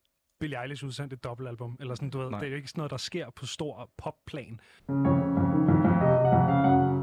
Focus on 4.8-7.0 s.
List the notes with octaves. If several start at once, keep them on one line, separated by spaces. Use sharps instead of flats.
C#3
F2 C#5
C#3
F2
D#3
F2
F2
C3 D#5
C3
F#5
F2
C#3 F5
F#2 F#5
C#3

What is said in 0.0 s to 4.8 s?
Billie Eilish udsendt et dobbeltalbum, eller sådan, du ved, Nej. det er jo ikke sådan noget, der sker på stor popplan.